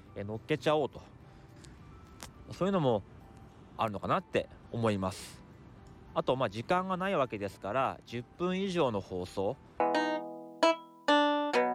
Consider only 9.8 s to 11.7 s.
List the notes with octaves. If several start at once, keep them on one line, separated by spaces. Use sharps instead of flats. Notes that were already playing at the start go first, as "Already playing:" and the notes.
Already playing: E3 G#3 B3
D#4
E4
D4
B2 F#3 B3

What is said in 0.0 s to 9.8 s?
乗っけちゃおうと。そういうのもあるのかなって思います。あとまあ時間がないわけですから10分以上の放送